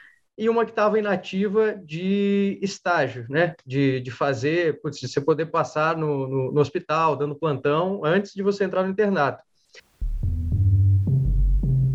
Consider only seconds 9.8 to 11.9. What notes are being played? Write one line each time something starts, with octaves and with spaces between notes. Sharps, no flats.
D1
E2
G2
C3
F#1
C3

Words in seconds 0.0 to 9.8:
e uma que estava inativa de estágio, né? De, de fazer, putz, de você poder passar no, no, no, hospital, dando plantão, antes de você entrar no internato.